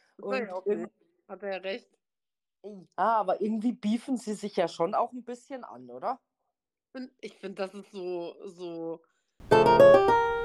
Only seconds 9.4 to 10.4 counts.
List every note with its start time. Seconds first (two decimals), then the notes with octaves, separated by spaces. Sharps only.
9.51 C#3 F3 A3 A4
9.66 A#4
9.80 C#5
9.94 G4
10.08 A#4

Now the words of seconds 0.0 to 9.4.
Und ja nicht. Hat er ja recht. ja, aber irgendwie beefen sie sich ja schon auch ein bisschen an, oder? Ich finde, das ist so, so